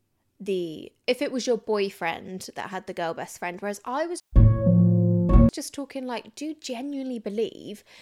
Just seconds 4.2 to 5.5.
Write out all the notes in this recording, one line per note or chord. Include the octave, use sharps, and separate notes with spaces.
A2 C#5
F3
E2 A#2 C#5